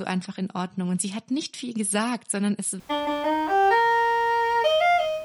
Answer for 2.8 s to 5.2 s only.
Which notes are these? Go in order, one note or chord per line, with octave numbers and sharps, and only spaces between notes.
D4
D4
D#4
G4
A#4
D#5
F5
D#5